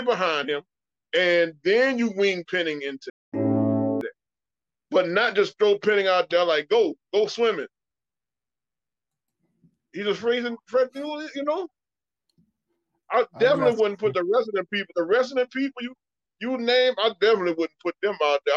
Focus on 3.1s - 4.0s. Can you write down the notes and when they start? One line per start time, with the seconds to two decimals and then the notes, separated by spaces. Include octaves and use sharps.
3.34 A2 C#4 D#4 G4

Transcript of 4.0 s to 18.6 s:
that, but not just throw Penning out there like go go swimming. He's just freezing, you know. I definitely wouldn't put the resident people, the resident people you you name, I definitely wouldn't put them out there.